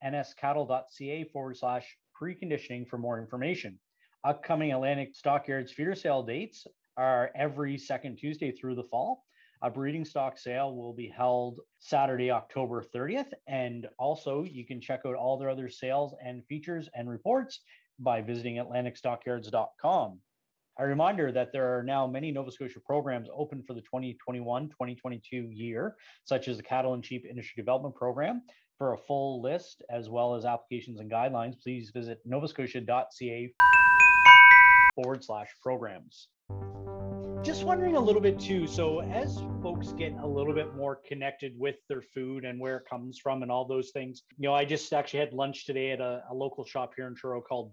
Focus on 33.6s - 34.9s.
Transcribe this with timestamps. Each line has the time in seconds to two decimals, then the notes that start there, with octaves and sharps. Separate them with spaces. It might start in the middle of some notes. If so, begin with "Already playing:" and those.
Already playing: B5 G6
33.73 E7
34.00 D#7
34.25 B5 G6 C#7
34.51 B6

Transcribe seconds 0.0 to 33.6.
nscattle.ca forward slash preconditioning for more information. Upcoming Atlantic Stockyards feeder sale dates are every second Tuesday through the fall. A breeding stock sale will be held Saturday, October 30th. And also, you can check out all their other sales and features and reports by visiting AtlanticStockyards.com. A reminder that there are now many Nova Scotia programs open for the 2021 2022 year, such as the Cattle and Sheep Industry Development Program. For a full list, as well as applications and guidelines, please visit novascotia.ca